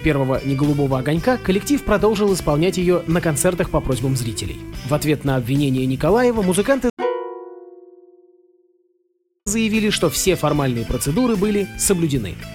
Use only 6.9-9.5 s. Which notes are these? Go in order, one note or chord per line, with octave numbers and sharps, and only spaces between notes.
F4 F#4 A#4 B4